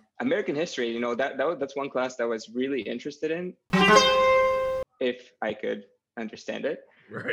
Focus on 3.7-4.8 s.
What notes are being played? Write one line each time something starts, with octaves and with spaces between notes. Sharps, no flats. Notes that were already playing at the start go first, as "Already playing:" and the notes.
F#3
G4
G#3
C5